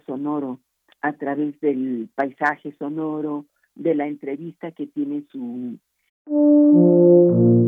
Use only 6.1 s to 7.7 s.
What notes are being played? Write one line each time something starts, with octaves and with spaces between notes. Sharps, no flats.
D4
F3
A#2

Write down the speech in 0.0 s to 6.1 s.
sonoro a través del paisaje sonoro, de la entrevista que tiene su,